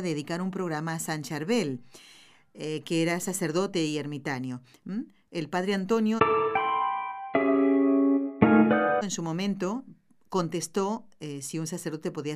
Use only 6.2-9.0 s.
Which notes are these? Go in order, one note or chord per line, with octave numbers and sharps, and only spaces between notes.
E4 A4 A5 A#5 D6
G5 B5 C6
C#4 G4 G#4 E5
A3 D#4 F4 A#4 G#5
B4 D5 F#5 D#6 G6